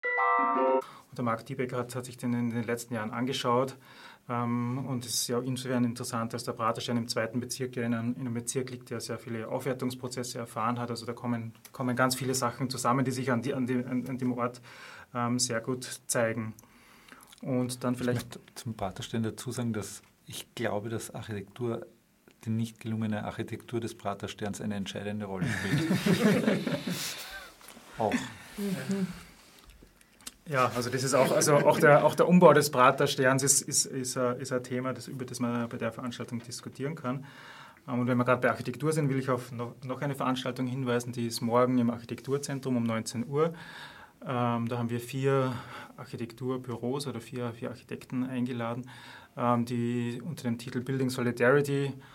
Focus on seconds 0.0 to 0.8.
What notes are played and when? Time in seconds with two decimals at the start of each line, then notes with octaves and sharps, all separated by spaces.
0.03 B4 F6 B6
0.17 F5 G5 A#5 C6 D6 E6
0.39 B3 C#4
0.54 B3 C4 F#4 G4 C5 A#5
0.67 G4 G#4 A#5 E6